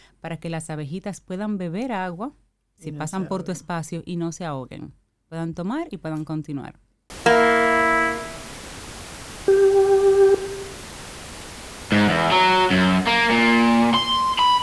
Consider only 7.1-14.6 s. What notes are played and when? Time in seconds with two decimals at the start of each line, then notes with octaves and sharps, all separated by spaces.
7.26 A#3 E4
9.48 G4
11.92 G#2
12.09 E2
12.31 F#3
12.70 F#2
13.07 A#3
13.30 A#2
13.94 C6
14.39 B5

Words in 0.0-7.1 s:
para que las abejitas puedan beber agua si no pasan por tu espacio y no se ahoguen. Puedan tomar y puedan continuar.